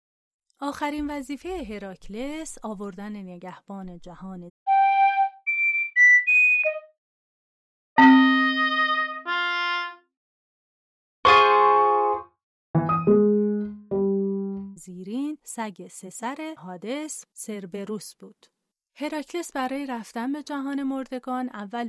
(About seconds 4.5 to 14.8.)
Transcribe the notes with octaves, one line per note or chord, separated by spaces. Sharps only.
G5
D7
B6
D#7
D#5
C4 D#5
F4
F4 G#4 C5 C#6
E3
D#6
G#3
G3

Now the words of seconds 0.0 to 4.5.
آخرین وظیفه هراکلس آوردن نگهبان جهان